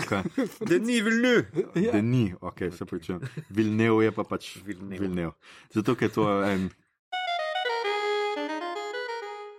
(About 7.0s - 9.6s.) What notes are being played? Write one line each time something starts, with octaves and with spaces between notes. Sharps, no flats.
F#5
F5
D#5
F#5
B4
A#4
G#4
D4
D#4
F4
G#4
B4
A#4
G#4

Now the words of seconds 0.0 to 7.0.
Kaj? Da ni vilnu. Ja. Da ni, ok, se pričujem. Vilnev je pa pač. Vilnev. Zato, ker je to en,